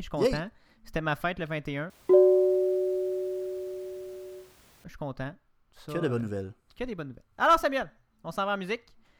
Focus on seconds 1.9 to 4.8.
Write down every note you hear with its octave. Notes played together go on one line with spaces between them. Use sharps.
F#4 D5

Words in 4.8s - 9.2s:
Je suis content. Ça, Que de bonnes euh, nouvelles. que des bonnes nouvelles. Alors, Samuel, on s'en va en musique.